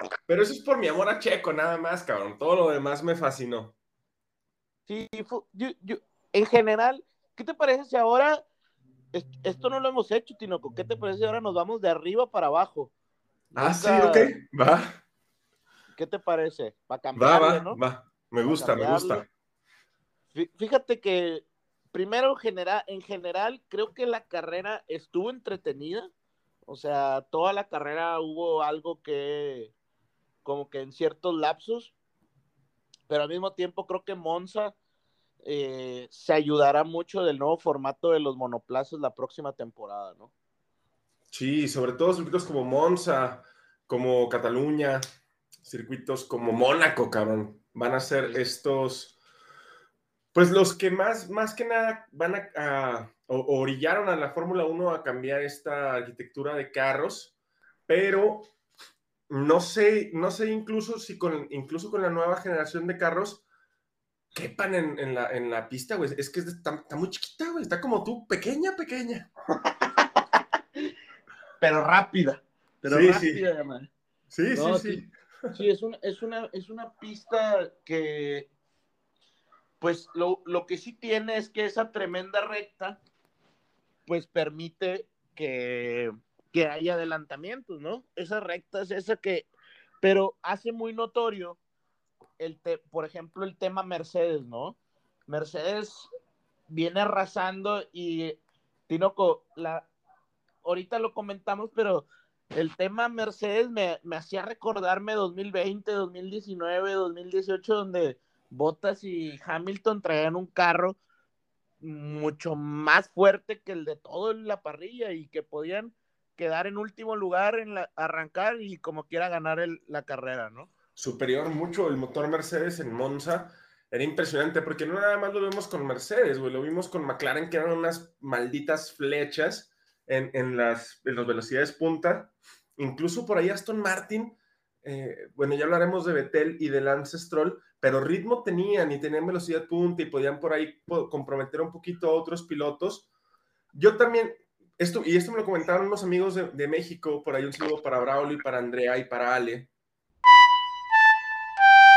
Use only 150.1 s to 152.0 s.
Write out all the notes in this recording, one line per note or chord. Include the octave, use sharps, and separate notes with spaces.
B5
A5
G5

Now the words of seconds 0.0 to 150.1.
pero eso es por mi amor a Checo, nada más, cabrón. Todo lo demás me fascinó. Sí, yo, yo, en general, ¿qué te parece si ahora, esto no lo hemos hecho, Tinoco, ¿qué te parece si ahora nos vamos de arriba para abajo? Ah, sí, ok, va. ¿Qué te parece? Para cambiar, va, va, ¿no? Va, me gusta, me gusta. Fíjate que primero en general, en general, creo que la carrera estuvo entretenida. O sea, toda la carrera hubo algo que, como que en ciertos lapsos, pero al mismo tiempo creo que Monza eh, se ayudará mucho del nuevo formato de los monoplazas la próxima temporada, ¿no? Sí, sobre todo circuitos como Monza, como Cataluña, circuitos como Mónaco, cabrón. Van a ser estos, pues los que más, más que nada van a, a o, orillaron a la Fórmula 1 a cambiar esta arquitectura de carros, pero no sé, no sé incluso si con, incluso con la nueva generación de carros quepan en, en, la, en la, pista, güey. Es que está, está muy chiquita, güey. Está como tú, pequeña, pequeña. pero rápida. Pero sí, rápida, sí. Sí, no, sí, sí. Sí, es una, es una, es una pista que, pues lo, lo que sí tiene es que esa tremenda recta pues permite que, que haya adelantamientos, ¿no? Esa recta es esa que, pero hace muy notorio, el te, por ejemplo, el tema Mercedes, ¿no? Mercedes viene arrasando y Tinoco, la, ahorita lo comentamos, pero el tema Mercedes me, me hacía recordarme 2020, 2019, 2018, donde Bottas y Hamilton traían un carro mucho más fuerte que el de todo en la parrilla y que podían quedar en último lugar en arrancar y como quiera ganar la carrera, ¿no? Superior mucho el motor Mercedes en Monza. Era impresionante porque no nada más lo vimos con Mercedes, güey, lo vimos con McLaren que eran unas malditas flechas en, en, las, en velocidades punta. Incluso por ahí Aston Martin, eh, bueno, ya hablaremos de Vettel y de Lance Stroll, pero ritmo tenían y tenían velocidad punta y podían por ahí comprometer un poquito a otros pilotos. Yo también, esto, y esto me lo comentaron unos amigos de, México, por ahí un saludo para Braulio y para Andrea y para Ale,